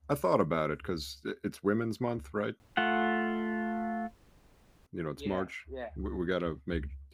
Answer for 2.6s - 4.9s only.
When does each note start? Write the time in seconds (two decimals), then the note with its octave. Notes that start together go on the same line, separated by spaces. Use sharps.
2.77 A3 F4 F#5